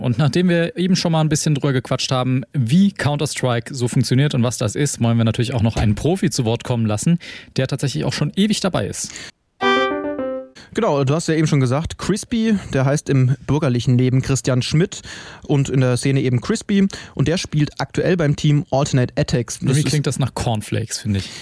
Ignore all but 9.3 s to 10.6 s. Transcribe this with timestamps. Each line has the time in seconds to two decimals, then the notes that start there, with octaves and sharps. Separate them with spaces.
9.62 B3 G4
9.76 C4
9.91 D4
10.04 D4
10.19 C4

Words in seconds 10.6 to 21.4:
Genau, du hast ja eben schon gesagt, Crispy, der heißt im bürgerlichen Leben Christian Schmidt und in der Szene eben Crispy und der spielt aktuell beim Team Alternate Attacks. Das Irgendwie klingt das nach Cornflakes, finde ich.